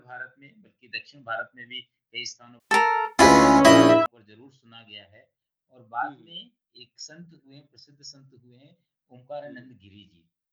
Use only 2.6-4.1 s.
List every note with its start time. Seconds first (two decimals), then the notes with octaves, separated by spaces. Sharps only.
2.71 A4 A#4
3.19 D2 G#3 C#4 E4 F4 B4
3.65 A#1 E4 D#5
3.89 E5